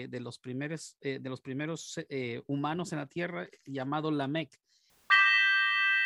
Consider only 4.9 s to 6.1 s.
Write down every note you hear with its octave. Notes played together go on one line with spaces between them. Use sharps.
D6 G6 A#6 B6 E7 G7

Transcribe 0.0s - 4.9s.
los, primeros, de los primeros eh, eh, humanos en la tierra, llamado Lamec.